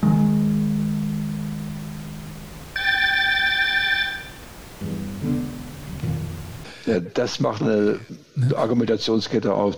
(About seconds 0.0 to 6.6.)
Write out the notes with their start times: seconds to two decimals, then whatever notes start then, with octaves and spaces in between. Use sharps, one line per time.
0.03 D#3 G#3
2.76 G5 A6
4.81 E2 G2
5.21 E1 D3 B3
5.87 D1
6.03 F2 A#2 D#3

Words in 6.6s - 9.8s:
Ja, das macht eine Argumentationskette auf,